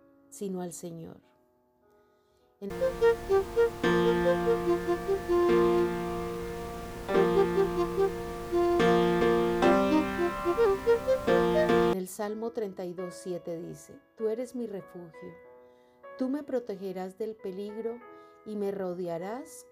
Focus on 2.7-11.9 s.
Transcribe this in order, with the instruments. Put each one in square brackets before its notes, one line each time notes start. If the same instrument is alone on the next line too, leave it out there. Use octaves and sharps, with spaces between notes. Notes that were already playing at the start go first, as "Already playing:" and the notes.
Already playing: [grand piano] F3 A#3
[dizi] C5
A#4
G4
A#4
[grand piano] F3 A#3 [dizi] A#4
[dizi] A#4
C5
A#4
F4
F4
G4
F4
[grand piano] F3 A#3
G3
[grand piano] F3 A#3 [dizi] G4
[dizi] G4
G4
F4
G4
F4
[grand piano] F3 A#3
F3 A#3
[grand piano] G3 C4 [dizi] F4
[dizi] D#4
F4
F4
A#4
G4
A#4
C5
[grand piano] F3 A#3 [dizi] C5
[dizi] D#5
[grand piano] F3 A#3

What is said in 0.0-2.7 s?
Sino al Señor. En